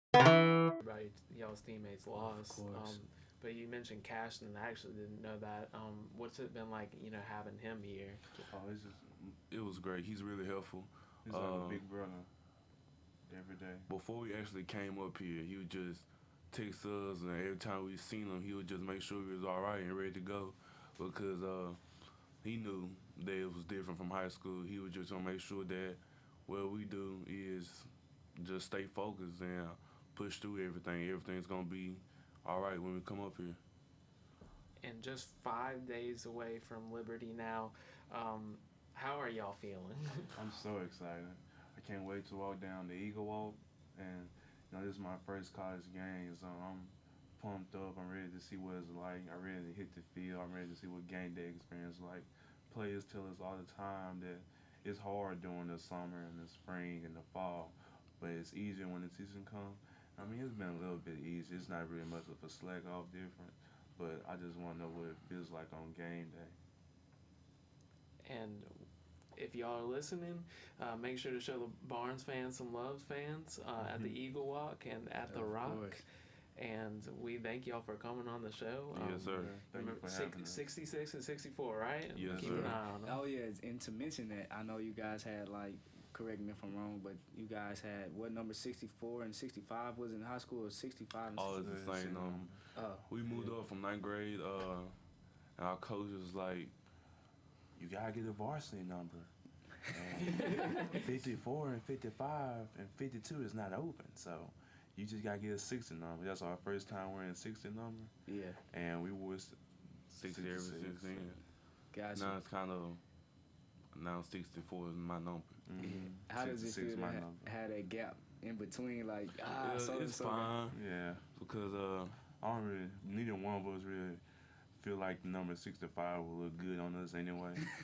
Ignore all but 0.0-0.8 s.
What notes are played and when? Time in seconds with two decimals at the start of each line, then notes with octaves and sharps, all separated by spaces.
0.14 B3
0.20 C3
0.25 E3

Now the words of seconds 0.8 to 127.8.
about y- y'all's teammates' loss. course. Um, but you mentioned Caston. I actually didn't know that. Um, what's it been like, you know, having him here? Oh, it's just it was great. He's really helpful. he's like Uh, a big brother every day. before we actually came up here, he would just text us, and every time we seen him, he would just make sure we was all right and ready to go, because uh, he knew that it was different from high school. He was just gonna make sure that what we do is just stay focused and push through everything. Everything's gonna be all right when we come up here. And just five days away from Liberty now. Um, how are y'all feeling? I'm so excited. I can't wait to walk down the Eagle Walk, and you know this is my first college game, so I'm pumped up. I'm ready to see what it's like. I'm ready to hit the field. I'm ready to see what game day experience is like. Players tell us all the time that it's hard during the summer and the spring and the fall, but it's easier when the season comes. I mean, it's been a little bit easy. It's not really much of a slack off difference, but I just want to know what it feels like on game day. And if y'all are listening, uh, make sure to show the Barnes fans some love, fans, uh, at the Eagle Walk and at the Rock. course. And we thank y'all for coming on the show. Um, Yes, sir. Thank you Remember, for having us. 66 and 64, right? Yes, Keep sir. an eye on them. Oh yeah, and to mention that, I know you guys had like, correct me if I'm wrong, but you guys had what number 64 and 65 was in high school, or 65 and All is 65? the same number. Oh, We moved up from ninth grade, uh, and our coach was like, You gotta get a varsity number. And 54 and 55 and 52 is not open, so you just gotta get a 60 number. That's our first time wearing a 60 number, yeah, and we was 60 every 66. 16. gotcha. Now it's kind of, now 64 is my number. Mhm. How does it 66 feel to my ha- have that gap in between, like ah, Yeah, so it's so fine Yeah, because uh, I don't really. Neither one of us really feel like the number 65 will look good on us anyway.